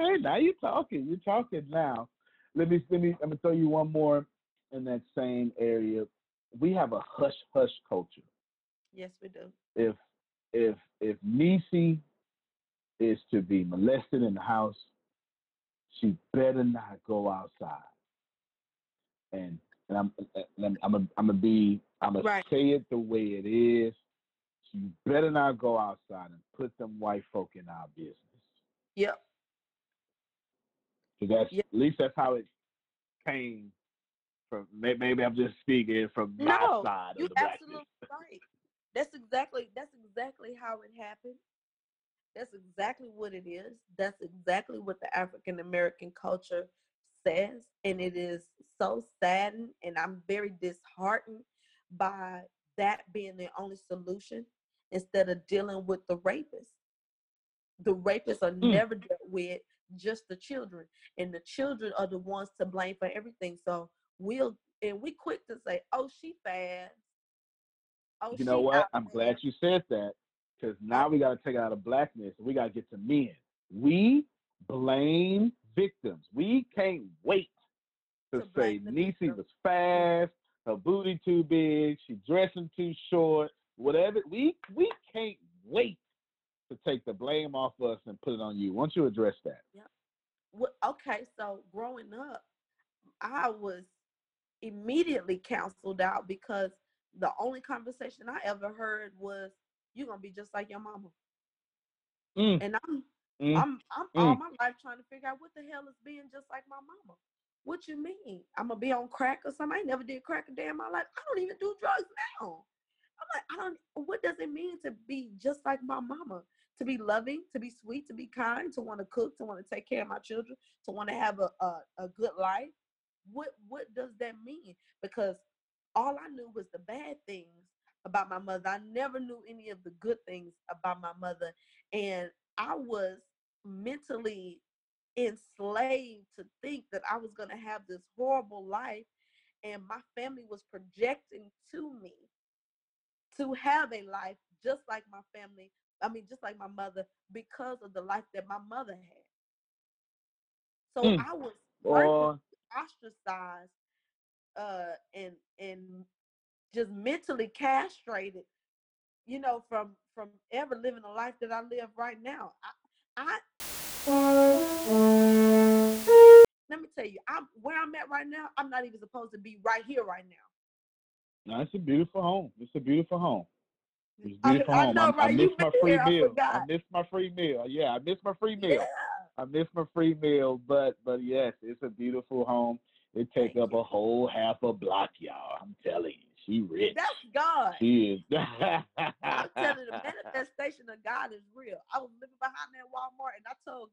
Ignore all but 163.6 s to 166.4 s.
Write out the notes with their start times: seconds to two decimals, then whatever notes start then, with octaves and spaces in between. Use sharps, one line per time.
164.08 C#4
164.54 E4
164.87 A3
166.07 A#4